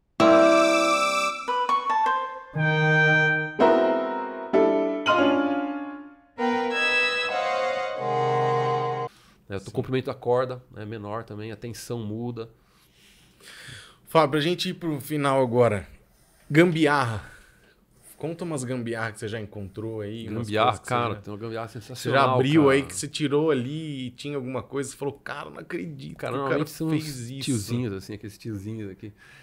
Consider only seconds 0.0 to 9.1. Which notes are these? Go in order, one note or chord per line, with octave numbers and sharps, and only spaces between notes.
G3 A#3 C4 E4 D6 E6
B4
C#6
A5
C5
D#3 G5
G#3 B3 C4 E4 F#4 A#4
G3 D4 E4 A4
F4 D#5 C6 F6 D#7 F#7
C#4 D4 F4
B3 A#4 B4 F5 G5
B4 D#5 E6 G#6
C5 C#5 D#5 F5 F#5
C3 D#3 G#3 F#5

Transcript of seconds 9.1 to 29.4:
Né? O comprimento da corda é menor também, a tensão muda. Fábio, pra gente ir pro final agora. Gambiarra. Conta umas gambiarra que você já encontrou aí. Gambiarra, você cara, já- tem uma gambiarra Você sensacional. já abriu cara. aí que você tirou ali e tinha alguma coisa, você falou, cara, não acredito. Cara, o cara são fez uns isso. tiozinhos, assim, aqueles tiozinhos aqui.